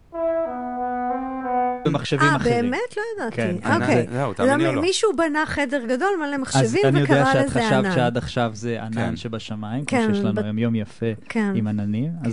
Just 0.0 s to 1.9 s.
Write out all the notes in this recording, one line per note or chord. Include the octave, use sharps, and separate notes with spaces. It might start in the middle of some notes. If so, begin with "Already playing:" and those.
E4
B3
B3
C4
B3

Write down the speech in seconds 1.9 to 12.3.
במחשבים אה, אחרים. באמת? לא ידעתי. כן, ענן אוקיי. זה- זהו, תאמיני או לא. מישהו בנה חדר גדול מלא אז מחשבים אני יודע וקרא שאת לזה חשבת ענן. שעד עכשיו זה ענן כן. שבשמיים, כמו כן, שיש לנו היום יום יפה כן. עם עננים, אז